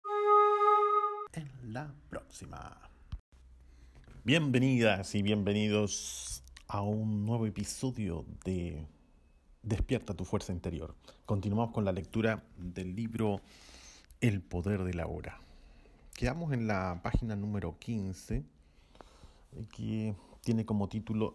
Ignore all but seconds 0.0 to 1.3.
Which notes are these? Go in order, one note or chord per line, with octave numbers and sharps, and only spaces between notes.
G#4 D#6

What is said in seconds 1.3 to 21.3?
en la próxima. Bienvenidas y bienvenidos a un nuevo episodio de Despierta tu fuerza interior. Continuamos con la lectura del libro El poder de la hora. Quedamos en la página número 15, que tiene como título